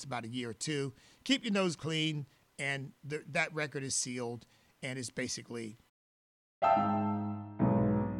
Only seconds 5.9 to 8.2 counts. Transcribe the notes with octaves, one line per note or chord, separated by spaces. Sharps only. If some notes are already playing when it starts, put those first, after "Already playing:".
E5 F5 G5 A5 E6
G#2
B1 G#2 B2